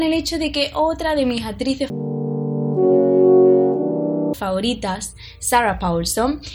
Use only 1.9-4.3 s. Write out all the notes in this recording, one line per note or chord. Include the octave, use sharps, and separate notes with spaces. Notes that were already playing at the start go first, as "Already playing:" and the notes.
Already playing: D3 G3 A#3
C#3 F#3 A#3 C#4 F#4
E3 G3 A#3 D4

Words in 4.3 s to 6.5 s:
favoritas, Sarah Paulson,